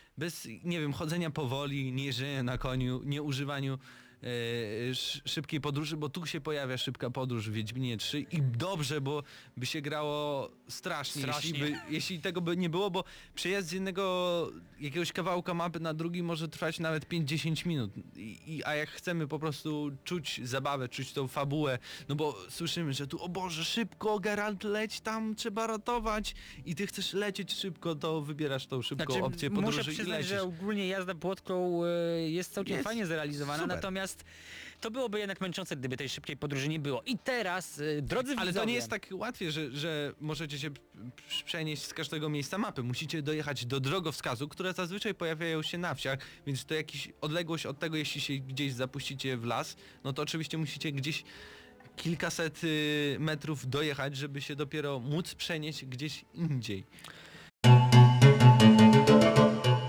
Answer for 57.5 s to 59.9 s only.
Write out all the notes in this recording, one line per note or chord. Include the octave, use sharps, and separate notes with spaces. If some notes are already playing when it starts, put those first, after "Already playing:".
B2
B2
C#3
B2
A2
A2
C#3
D2 D3
E2 E3
D2 D3
B2